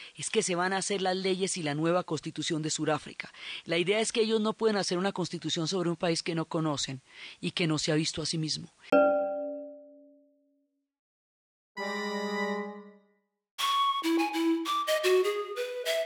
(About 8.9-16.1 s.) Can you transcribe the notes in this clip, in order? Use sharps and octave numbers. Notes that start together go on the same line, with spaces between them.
C#4 B4 D5
G3 G#3 D5 B5 A#6
C#6
E4
G#5
E4
D6
D#5
F#4
G#4
B4
E5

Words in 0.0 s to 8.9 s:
es que se van a hacer las leyes y la nueva constitución de Sudáfrica. La idea es que ellos no pueden hacer una constitución sobre un país que no conocen y que no se ha visto a sí mismo